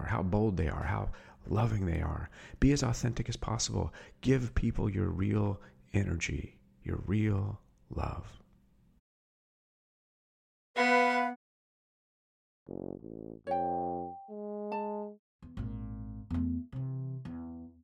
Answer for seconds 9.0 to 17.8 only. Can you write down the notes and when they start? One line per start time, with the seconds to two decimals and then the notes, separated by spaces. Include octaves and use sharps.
10.76 B3 B4 F5 F#5
12.67 F#1
13.01 A1
13.47 F2 C#5 G5
14.30 G#3
14.72 A5
15.42 E2
15.57 G#1 A#2
16.30 E2 A3
16.72 C3 E3
17.25 E2